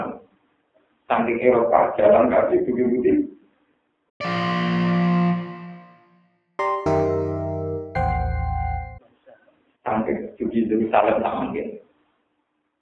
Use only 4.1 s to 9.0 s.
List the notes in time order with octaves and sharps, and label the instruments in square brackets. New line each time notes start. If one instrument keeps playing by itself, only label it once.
[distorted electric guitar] F3 D5
[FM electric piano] G4 D5 A#5 C6
F#2 D#3 D#4 G4 A#4 E5
A1 D#2 C5 F#5 G5 C7